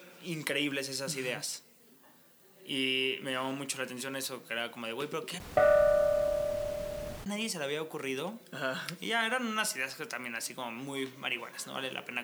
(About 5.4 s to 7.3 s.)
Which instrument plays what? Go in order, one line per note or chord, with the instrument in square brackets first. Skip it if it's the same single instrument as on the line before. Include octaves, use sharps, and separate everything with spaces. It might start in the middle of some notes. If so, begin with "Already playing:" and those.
[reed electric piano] D5 D#5 F#5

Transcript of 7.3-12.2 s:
nadie se le había ocurrido. Y ya eran unas ideas que también así como muy marihuanas, no vale la pena